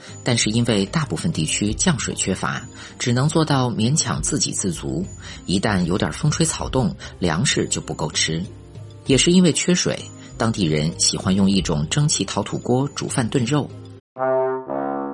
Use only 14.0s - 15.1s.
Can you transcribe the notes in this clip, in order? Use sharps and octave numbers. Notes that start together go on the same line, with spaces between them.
C3
C#2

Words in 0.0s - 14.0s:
但是因为大部分地区降水缺乏，只能做到勉强自给自足。一旦有点风吹草动，粮食就不够吃。也是因为缺水。当地人喜欢用一种蒸汽陶土锅煮饭炖肉，